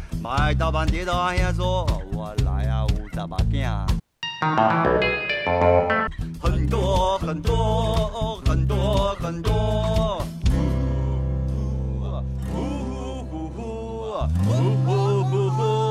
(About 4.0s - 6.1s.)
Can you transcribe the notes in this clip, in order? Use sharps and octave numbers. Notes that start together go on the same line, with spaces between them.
A#5
D#3
A2
E3
B1
G#4
D5
F2
F2
A3